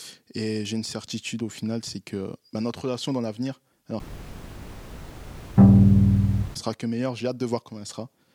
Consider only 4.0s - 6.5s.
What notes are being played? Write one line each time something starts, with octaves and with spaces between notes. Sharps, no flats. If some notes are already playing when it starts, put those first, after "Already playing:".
A#1 G2 C#3 G3